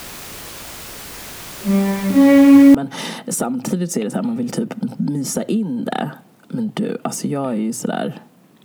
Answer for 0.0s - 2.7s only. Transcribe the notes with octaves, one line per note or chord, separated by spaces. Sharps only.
G3
C#4